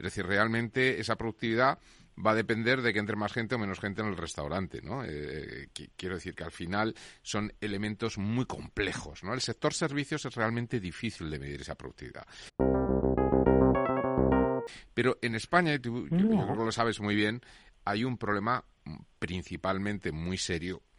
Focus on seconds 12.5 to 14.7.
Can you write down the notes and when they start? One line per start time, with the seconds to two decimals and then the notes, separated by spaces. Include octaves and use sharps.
12.60 C2 A#4
12.74 G3
12.89 C2
13.03 C2
13.18 C2 G#4
13.32 C2
13.46 C2 A#4
13.61 C3
13.75 C3 C#5
13.85 C3 E5
13.97 C#5
14.04 C3
14.18 C2
14.32 C3 A#4